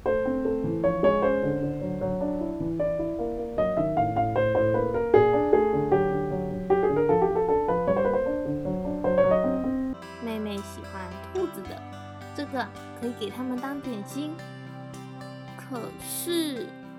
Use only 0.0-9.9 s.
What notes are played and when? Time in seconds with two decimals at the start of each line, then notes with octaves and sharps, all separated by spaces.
0.06 A3 C5
0.26 C4
0.45 A3
0.64 E3
0.84 F3 C#5
1.03 G#3 C#5
1.22 C#4 C5
1.43 D3
1.63 D3
1.81 F#3
2.01 F#3
2.21 D4
2.41 E4
2.60 E3
2.79 E4 D5
2.99 E4
3.19 A#3
3.38 A#3
3.57 F#3 D#5
3.77 D#3 E5
3.96 A2 F5
4.16 A2 F5
4.36 A2 C5
4.55 A2 C5
4.74 A#3 B4
4.94 A#3 A#4
5.14 A#2 G#4
5.33 D4
5.53 A3 G#4
5.73 D3
5.91 F#3 G4
6.11 D3
6.31 F#3
6.51 F#3
6.69 F#3 G4
6.83 G#4
6.90 D3
6.96 A#4
7.09 F3 A4
7.22 G4
7.28 F3
7.36 A4
7.48 D4 A4
7.68 F3 B4
7.87 G3 C#5
7.96 C5
8.05 A#3 B4
8.13 C5
8.26 D4
8.45 D3
8.65 F#3
8.85 D4
9.04 F#3 C5
9.18 C#5
9.24 F#3
9.31 D#5
9.44 C4
9.64 C4